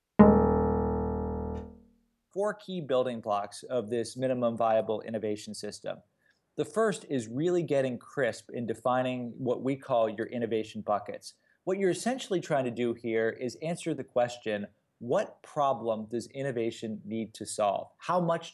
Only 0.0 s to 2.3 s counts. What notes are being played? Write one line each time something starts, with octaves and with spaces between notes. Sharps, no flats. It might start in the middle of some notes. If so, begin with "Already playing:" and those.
D#1 G#3